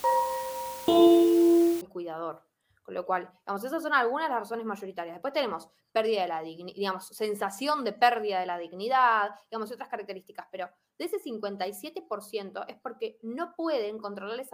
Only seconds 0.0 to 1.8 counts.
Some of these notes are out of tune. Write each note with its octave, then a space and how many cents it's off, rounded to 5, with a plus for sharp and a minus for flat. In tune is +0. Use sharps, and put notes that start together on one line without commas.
C5 +0 A#5 +30
F4 -45 A4 +0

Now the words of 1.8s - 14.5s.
el cuidador. Con lo cual, digamos, esas son algunas de las razones mayoritarias. Después tenemos pérdida de la dignidad, digamos, sensación de pérdida de la dignidad, digamos, y otras características, pero de ese 57% es porque no pueden controlarles